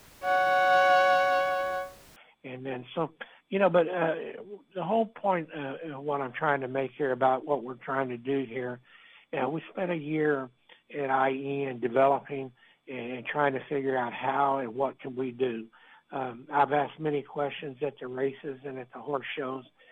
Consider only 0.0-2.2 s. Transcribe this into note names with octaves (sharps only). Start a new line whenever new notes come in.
C#5 F#5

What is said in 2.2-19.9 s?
and then so you know. But uh, the whole point uh, what I'm trying to make here about what we're trying to do here, know, we spent a year at IEN developing and trying to figure out how and what can we do. Um, I've asked many questions at the races and at the horse shows,